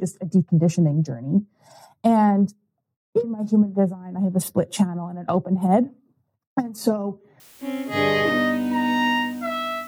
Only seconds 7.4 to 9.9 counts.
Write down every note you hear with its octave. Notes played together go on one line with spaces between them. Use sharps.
C4 C#4
G2 D3 G#4 D#5
B3 D#4
A#5
E5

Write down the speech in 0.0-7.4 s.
just a deconditioning journey. And in my human design, I have a split channel and an open head. And so